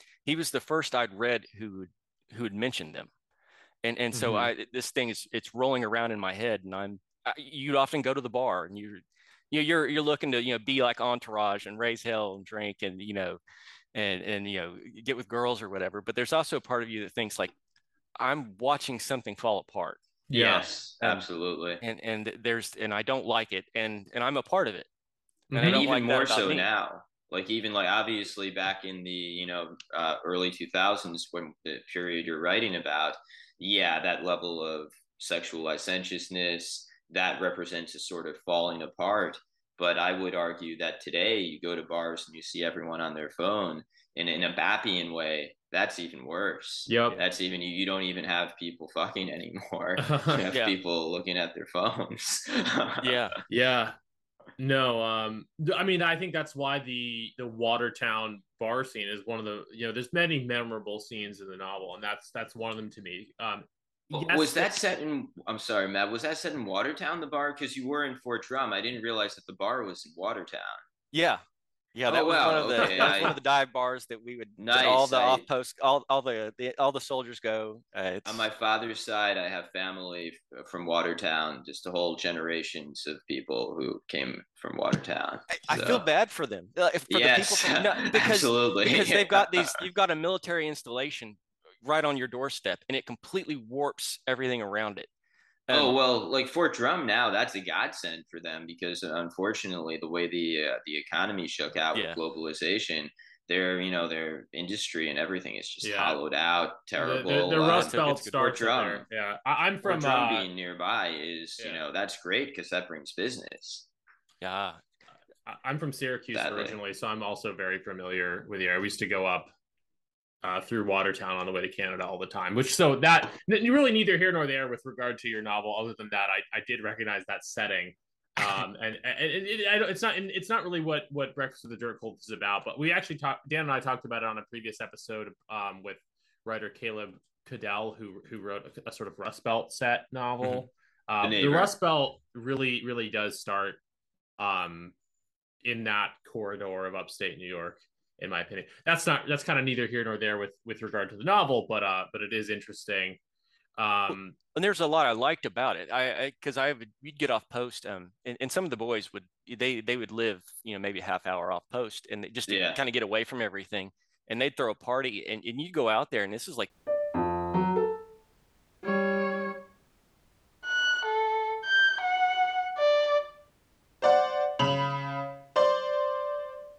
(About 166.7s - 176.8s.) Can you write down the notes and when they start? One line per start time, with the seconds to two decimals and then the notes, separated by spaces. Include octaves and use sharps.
166.87 D5
167.14 F2
167.54 F#3
167.76 A4
168.84 G3 C#5
170.66 F#6
171.06 A4
171.65 G6
172.01 F#5
172.78 D5
174.02 C5 D5 F#5
174.59 C#3 B5 F7 F#7
175.56 C5 D5 C6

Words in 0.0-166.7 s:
he was the first I'd read who who had mentioned them. And and so Mhm. I this thing is it's rolling around in my head, and I'm I, you'd often go to the bar and you you you're you're looking to you know be like Entourage and raise hell and drink and you know and and you know get with girls or whatever. But there's also a part of you that thinks like I'm watching something fall apart, Yes, absolutely. and and there's and I don't like it, and and I'm a part of it. And I and don't even like more so me. now like even like obviously back in the you know uh, early 2000s when the period you're writing about yeah that level of sexual licentiousness that represents a sort of falling apart but i would argue that today you go to bars and you see everyone on their phone and in a Bappian way that's even worse Yep. that's even you, you don't even have people fucking anymore you have Yeah. people looking at their phones Yeah, Yeah. No, um I mean I think that's why the the Watertown bar scene is one of the you know there's many memorable scenes in the novel and that's that's one of them to me. Um yes, was that set in? I'm sorry, Matt. Was that set in Watertown, the bar? Because you were in Fort Drum. I didn't realize that the bar was in Watertown. yeah, yeah. That Oh, was wow, one of the okay, that was one of the dive bars that we would Nice, all the I- off post all all the, the all the soldiers go. Uh, On my father's side, I have family from Watertown. Just a whole generations of people who came from Watertown. I, I feel bad for them. Uh, if- for yes, the people from, no, because absolutely. because they've got these you've got a military installation right on your doorstep and it completely warps everything around it Oh Um, well, like Fort Drum now, that's a godsend for them because uh, unfortunately, the way the uh, the economy shook out Yeah. with globalization, their you know their industry and everything is just Yeah. hollowed out, terrible. the, the uh, Rust it's Belt it's starts drum. Yeah. I, I'm Fort from Drum uh, being nearby is you know that's great because that brings business. yeah I- I'm from Syracuse Sadly. originally, so I'm also very familiar with the area. We used to go up uh, through Watertown on the way to Canada all the time. Which so that really neither here nor there with regard to your novel. Other than that, I, I did recognize that setting. Um, and, and it, it, I don't, it's not it's not really what what Breakfast with the Dirt Cult is about. But we actually talked. Dan and I talked about it on a previous episode um, with writer Caleb Cadell, who who wrote a, a sort of Rust Belt set novel. Um, The the, Rust Belt really really does start um, in that corridor of upstate New York, in my opinion. That's not that's kind of neither here nor there with with regard to the novel, but uh, but it is interesting. Um, and there's a lot I liked about it. I because I, would we'd get off post, um, and, and some of the boys would they they would live you know maybe a half hour off post, and they- just to Yeah. kind of get away from everything. And they'd throw a party, and, and you go out there, and this is like